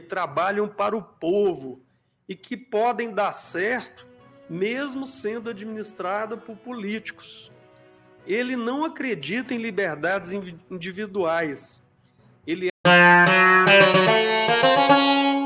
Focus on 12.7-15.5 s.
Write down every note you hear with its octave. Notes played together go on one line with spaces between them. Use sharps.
F3
F#3
G3
F#3
F#3
A3
A#3
C4
C#4
C#4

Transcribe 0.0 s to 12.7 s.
trabalham para o povo e que podem dar certo mesmo sendo administrada por políticos. Ele não acredita em liberdades individuais. Ele